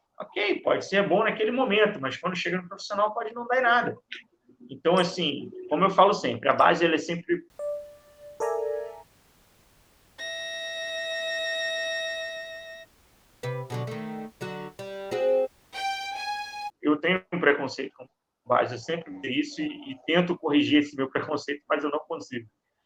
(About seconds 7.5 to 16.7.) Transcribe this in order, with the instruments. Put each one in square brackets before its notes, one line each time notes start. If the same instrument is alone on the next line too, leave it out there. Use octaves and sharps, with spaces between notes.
[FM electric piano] D5
A4 A#4 D5 E5 G#5 A#5
[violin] E5 A#6
[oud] C3 B4
B2 D3 F#3
D#3 A3
D3 F#3 F#4
G3
C4 F#4 G#4
[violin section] G5
G#5